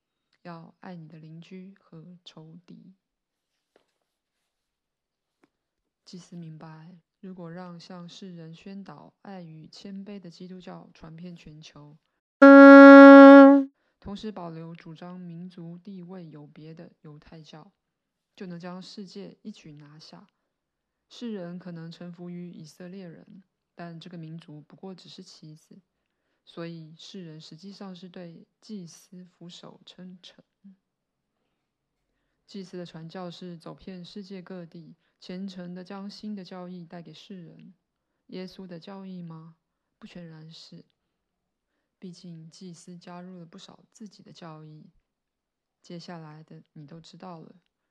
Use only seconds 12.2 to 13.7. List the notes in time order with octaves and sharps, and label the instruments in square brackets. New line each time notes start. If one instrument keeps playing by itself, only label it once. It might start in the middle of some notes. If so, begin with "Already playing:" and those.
[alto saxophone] C#4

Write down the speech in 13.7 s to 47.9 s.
同时保留主张民族地位有别的犹太教，就能将世界一举拿下。世人可能臣服于以色列人，但这个民族不过只是棋子，所以世人实际上是对祭司俯首称臣。祭司的传教士走遍世界各地，虔诚地将新的教义带给世人。耶稣的教义吗？不全然是。毕竟祭司加入了不少自己的教义。接下来的你都知道了：